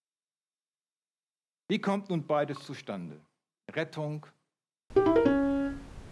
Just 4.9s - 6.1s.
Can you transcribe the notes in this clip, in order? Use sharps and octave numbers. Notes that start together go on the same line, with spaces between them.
G4
E4
A#4
C#4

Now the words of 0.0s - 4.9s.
Wie kommt nun beides zustande? Rettung